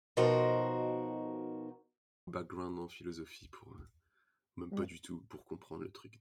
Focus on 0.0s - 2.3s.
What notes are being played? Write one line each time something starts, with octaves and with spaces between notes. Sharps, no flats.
B2 F3 D#4 F#4 A#4 C5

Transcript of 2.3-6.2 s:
background en philosophie pour, euh, même pas du tout, pour comprendre le truc.